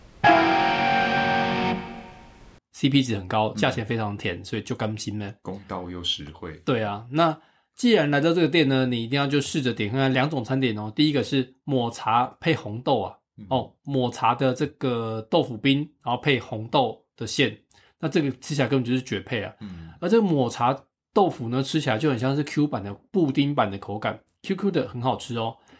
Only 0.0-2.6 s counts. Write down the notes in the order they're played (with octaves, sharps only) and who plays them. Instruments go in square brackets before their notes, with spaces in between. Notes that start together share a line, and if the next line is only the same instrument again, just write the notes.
[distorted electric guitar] F#3 A#3 [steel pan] E4 F5 G#5 [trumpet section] G5